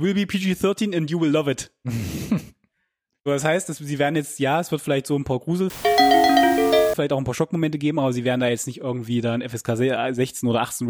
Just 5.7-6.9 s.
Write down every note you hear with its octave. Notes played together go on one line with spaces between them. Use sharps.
G#4 F5
C#4 F#5
E4 F5
F#5
C#4
F5
F4
A4
A4 D#5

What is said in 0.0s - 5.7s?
will be PG-13 and you will love it. das heißt, dass sie werden jetzt, ja, es wird vielleicht so ein paar Grusel,